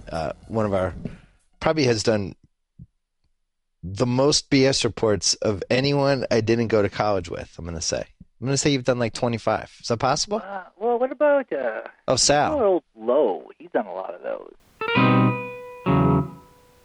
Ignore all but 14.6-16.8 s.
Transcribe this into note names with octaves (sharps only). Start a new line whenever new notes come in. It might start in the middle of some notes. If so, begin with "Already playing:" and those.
A4
A#4
B2 G3 C4 D#4 B4
E2 C#3 F#3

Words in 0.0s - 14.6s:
Uh, one of our, probably has done the most BS reports of anyone I didn't go to college with, I'm going to say. I'm going to say you've done like 25. Is that possible? Uh, well, what about uh, oh, Sal? Old Low. He's done a lot of those.